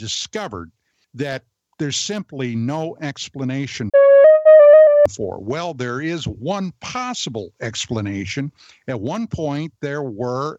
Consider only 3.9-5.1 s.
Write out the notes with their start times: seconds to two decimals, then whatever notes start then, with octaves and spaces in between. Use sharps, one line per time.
3.94 C#5
4.24 D#5
4.45 D#5
4.59 D5
4.73 D#5
4.87 D5